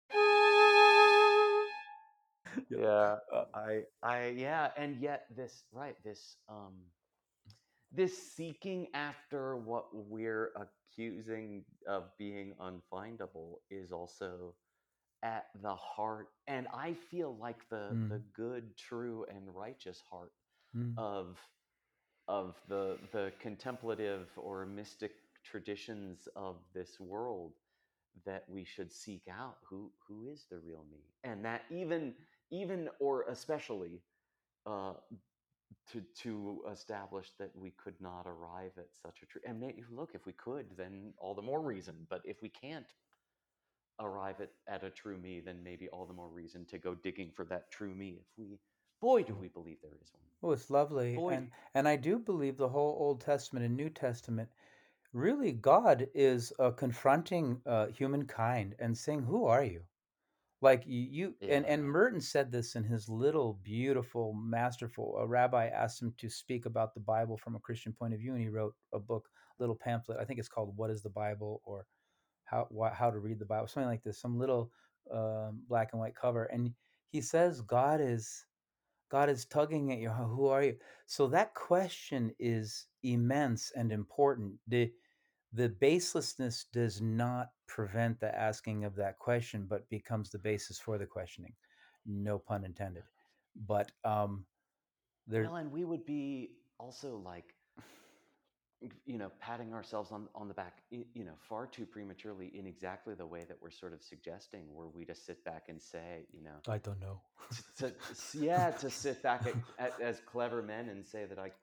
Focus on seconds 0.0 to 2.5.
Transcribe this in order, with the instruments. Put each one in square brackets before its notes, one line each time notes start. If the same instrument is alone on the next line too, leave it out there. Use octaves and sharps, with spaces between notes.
[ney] G#4 [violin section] G#5 A5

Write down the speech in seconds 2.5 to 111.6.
Yeah. Uh, I. I. Yeah. And yet, this. Right. This. Um. this seeking after what we're accusing of being unfindable is also at the heart and i feel like the the Mm, good true and righteous heart mm. of of the the contemplative or mystic traditions of this world that we should seek out who who is the real me and that even even or especially uh, to to establish that we could not arrive at such a true and maybe look if we could then all the more reason but if we can't arrive at, at a true me then maybe all the more reason to go digging for that true me if we boy do we believe there is one Oh, it's lovely. boy And and I do believe the whole Old Testament and New Testament really God is uh, confronting uh, humankind and saying, "Who are you?" Like you, you and and Merton said this in his little beautiful, masterful. A rabbi asked him to speak about the Bible from a Christian point of view, and he wrote a book, little pamphlet. I think it's called "What Is the Bible?" or "How wha- How to Read the Bible," something like this. Some little um, black and white cover, and he says God is God is tugging at you. Who are you? So that question is immense and important. The the baselessness does not prevent the asking of that question, but becomes the basis for the questioning. No pun intended. But um, there, well and we would be also like you know patting ourselves on on the back you know far too prematurely in exactly the way that we're sort of suggesting were we to sit back and say you know I don't know. to, to yeah to sit back at, at, as clever men and say that I,